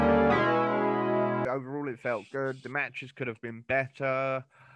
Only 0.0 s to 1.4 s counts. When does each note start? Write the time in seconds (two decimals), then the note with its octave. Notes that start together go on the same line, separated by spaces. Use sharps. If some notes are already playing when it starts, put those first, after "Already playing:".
Already playing: D#2 D3 G3 A#3 C#4
0.30 B2 G#3 C#4 E4